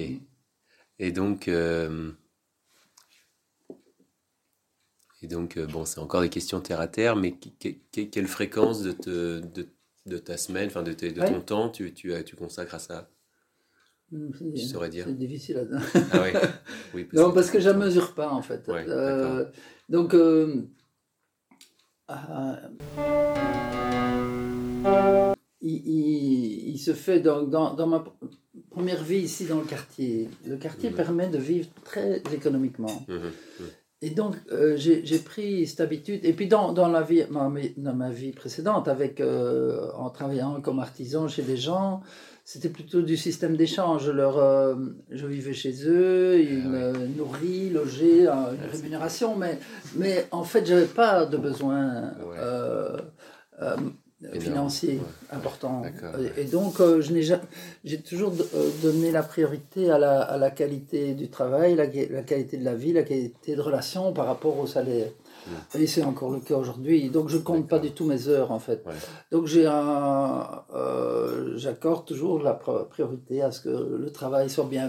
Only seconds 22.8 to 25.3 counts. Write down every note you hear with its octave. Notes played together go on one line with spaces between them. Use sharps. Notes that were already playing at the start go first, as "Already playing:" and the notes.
Already playing: D3
D4
B2 C#4
B2
B2 B3
B2
G3